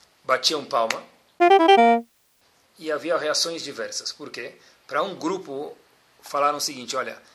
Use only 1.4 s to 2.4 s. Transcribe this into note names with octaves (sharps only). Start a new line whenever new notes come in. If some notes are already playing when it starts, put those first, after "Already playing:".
F4
G4
E4
G4
A#3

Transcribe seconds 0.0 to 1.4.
batiam palma